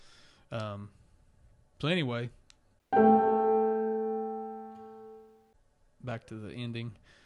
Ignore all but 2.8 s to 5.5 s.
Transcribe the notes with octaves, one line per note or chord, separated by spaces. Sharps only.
A3 G5